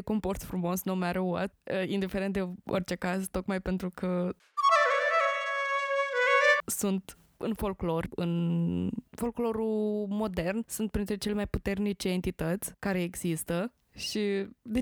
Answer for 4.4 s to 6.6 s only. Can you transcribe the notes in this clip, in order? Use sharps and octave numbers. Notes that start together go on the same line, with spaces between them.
D6
C#6
E5
D5
B4
C#5
D5
E5
C#5
B4
C#5
D5